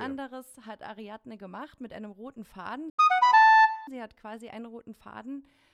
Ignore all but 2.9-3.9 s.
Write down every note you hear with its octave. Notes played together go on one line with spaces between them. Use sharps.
D#6
F#5
B5
A5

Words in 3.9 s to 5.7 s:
Sie hat quasi einen roten Faden